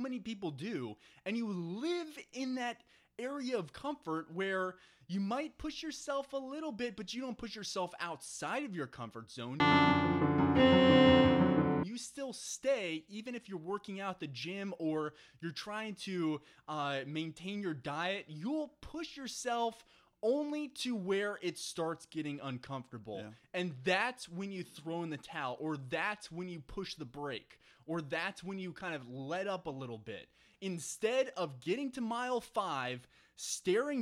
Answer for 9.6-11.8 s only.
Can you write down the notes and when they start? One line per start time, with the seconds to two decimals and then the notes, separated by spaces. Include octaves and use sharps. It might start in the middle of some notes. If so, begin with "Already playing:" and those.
Already playing: F#2 D3 F3 D4
9.71 F#2
9.88 F#2
10.04 F3
10.21 D3
10.38 F#2
10.56 F2 C4
10.72 F#3
10.89 D3
11.07 F2
11.24 F2
11.40 F#3
11.58 D3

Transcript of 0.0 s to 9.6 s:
many people do, and you live in that area of comfort where you might push yourself a little bit, but you don't push yourself outside of your comfort zone.